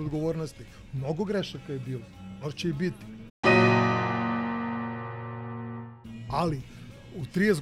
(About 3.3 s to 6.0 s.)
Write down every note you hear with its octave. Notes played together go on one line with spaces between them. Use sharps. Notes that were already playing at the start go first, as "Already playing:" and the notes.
F#1 A#2 F#3 D#5 D#7